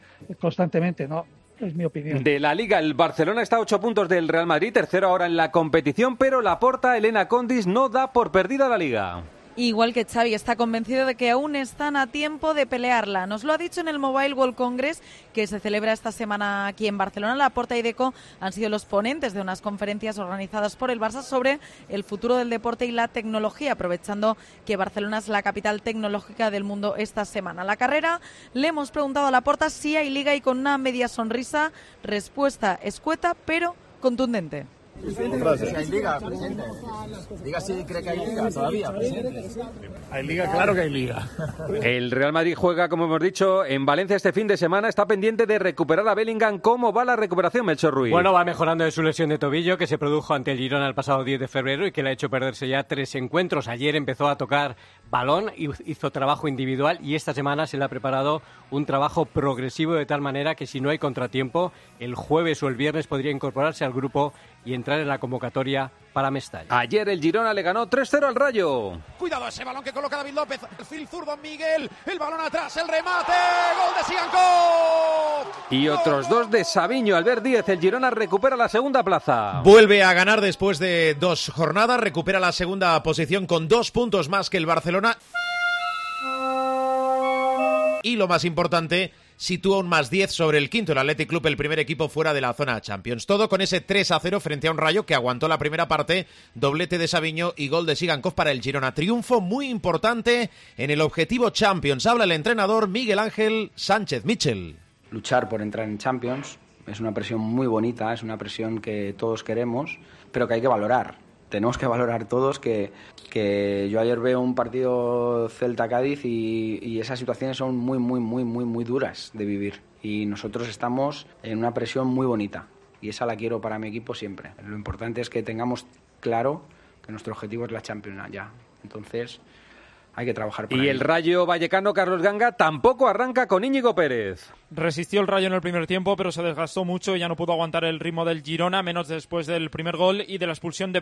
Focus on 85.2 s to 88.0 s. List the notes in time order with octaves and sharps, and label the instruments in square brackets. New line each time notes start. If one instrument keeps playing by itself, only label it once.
[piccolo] F5
E6
[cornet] C4
[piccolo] C#6
[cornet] D#5 [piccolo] E7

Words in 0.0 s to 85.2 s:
ni constantemente, ¿no? Es mi opinión. De la Liga, el Barcelona está a 8 puntos del Real Madrid, tercero ahora en la competición, pero la porta Elena Condis no da por perdida la Liga. Igual que Xavi está convencido de que aún están a tiempo de pelearla. Nos lo ha dicho en el Mobile World Congress que se celebra esta semana aquí en Barcelona. La Porta y Deco han sido los ponentes de unas conferencias organizadas por el Barça sobre el futuro del deporte y la tecnología, aprovechando que Barcelona es la capital tecnológica del mundo esta semana. La carrera le hemos preguntado a la Porta si hay liga y con una media sonrisa, respuesta escueta pero contundente. Hay liga, presidente. Diga si cree que hay liga todavía, presidente. Hay liga, claro que hay liga. El Real Madrid juega, como hemos dicho, en Valencia este fin de semana. Está pendiente de recuperar a Bellingham. ¿Cómo va la recuperación, Melchor Ruiz? Bueno, va mejorando de su lesión de tobillo que se produjo ante el Girona el pasado 10 de febrero y que le ha hecho perderse ya tres encuentros. Ayer empezó a tocar balón, hizo trabajo individual y esta semana se le ha preparado un trabajo progresivo de tal manera que si no hay contratiempo, el jueves o el viernes podría incorporarse al grupo y entrar en la convocatoria para Mestalla. Ayer el Girona le ganó 3-0 al Rayo. Cuidado ese balón que coloca David López. El fil zurdo Miguel. El balón atrás, el remate. Gol de Sigankov. Y otros dos de Sabiño. Albert Díez, el Girona recupera la segunda plaza. Vuelve a ganar después de dos jornadas. Recupera la segunda posición con dos puntos más que el Barcelona.